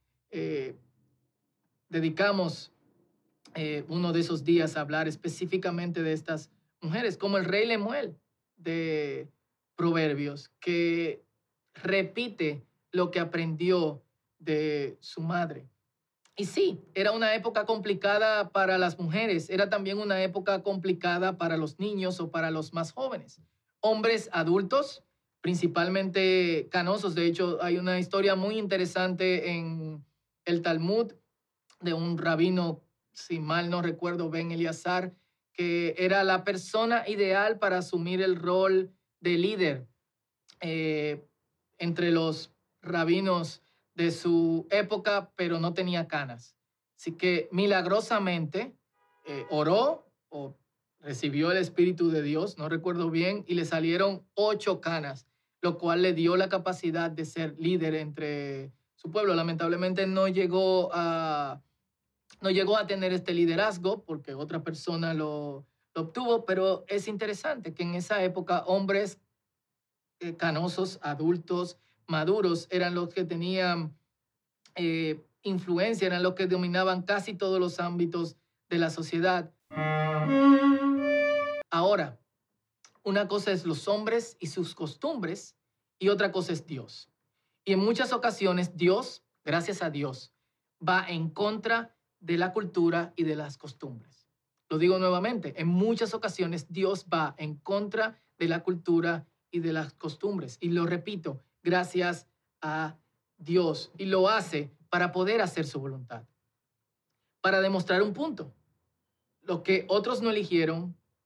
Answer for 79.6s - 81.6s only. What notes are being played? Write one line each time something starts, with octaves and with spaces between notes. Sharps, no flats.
D#3
C#4
D5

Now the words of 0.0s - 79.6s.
eh, dedicamos eh, uno de esos días a hablar específicamente de estas mujeres, como el rey Lemuel de Proverbios, que repite lo que aprendió de su madre. Y sí, era una época complicada para las mujeres, era también una época complicada para los niños o para los más jóvenes. Hombres adultos, principalmente canosos. De hecho, hay una historia muy interesante en el Talmud de un rabino, si mal no recuerdo, Ben Eliazar, que era la persona ideal para asumir el rol de líder eh, entre los rabinos de su época, pero no tenía canas. Así que milagrosamente eh, oró o recibió el Espíritu de Dios, no recuerdo bien, y le salieron ocho canas, lo cual le dio la capacidad de ser líder entre su pueblo. Lamentablemente no llegó a, no llegó a tener este liderazgo porque otra persona lo, obtuvo, pero es interesante que en esa época hombres eh, canosos, adultos, maduros, eran los que tenían eh, influencia, eran los que dominaban casi todos los ámbitos de la sociedad.